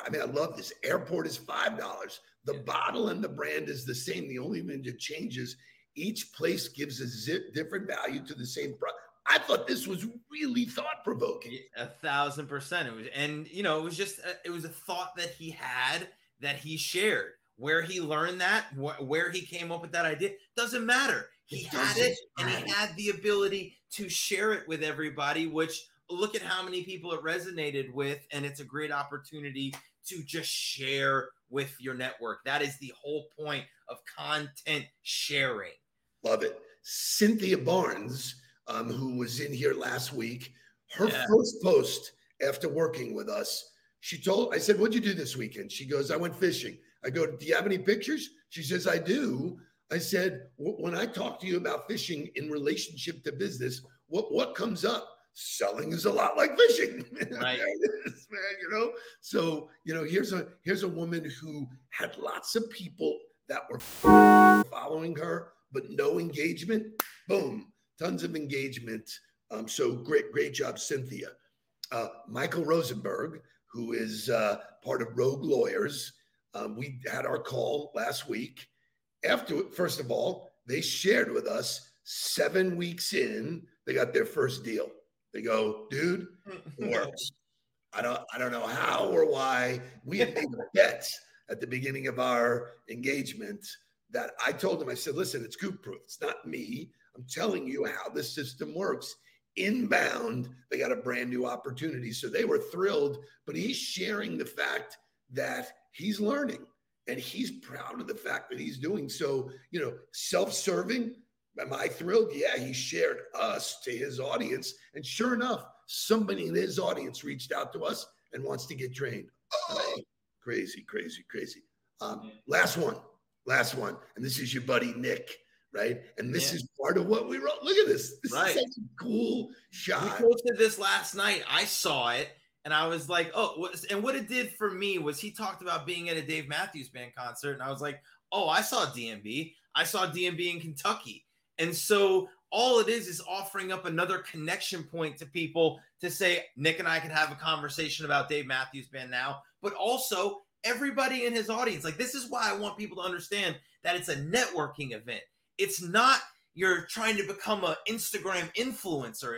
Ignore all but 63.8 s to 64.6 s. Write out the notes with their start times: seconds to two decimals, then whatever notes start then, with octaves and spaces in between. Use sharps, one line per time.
64.04 G#3 D#4 F#4 A#4